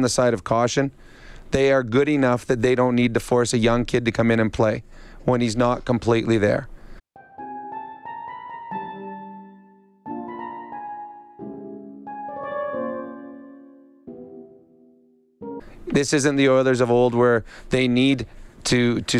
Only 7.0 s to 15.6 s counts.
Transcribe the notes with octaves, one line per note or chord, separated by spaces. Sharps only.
G5
C4 E4 G4 G#5
A5
A#5
B5
A#5
G3 B3 D#4 G4 A5
A#3 D4 F4 A5
B5
A#5
G#5
G#3 C#4 E4 G4
G#5
D5
C#5
D5
C#5
A#3 C#4 F4 C5
B3 E4 G4
G#3 C#4 A#4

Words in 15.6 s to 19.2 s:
This isn't the Oilers of old where they need to to